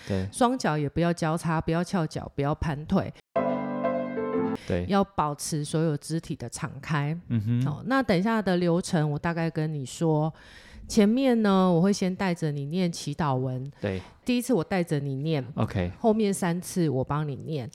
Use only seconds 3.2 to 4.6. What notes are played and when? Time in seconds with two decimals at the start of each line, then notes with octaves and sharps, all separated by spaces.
3.36 D3 G3 B3 D4 C5 E5
3.84 C5 E5
4.17 A4
4.33 A2 F3 C4 A4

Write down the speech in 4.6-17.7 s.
对，要保持所有肢体的敞开。嗯哼。好，那等一下的流程我大概跟你说。前面呢，我会先带着你念祈祷文。对，第一次我带着你念，OK。后面三次我帮你念。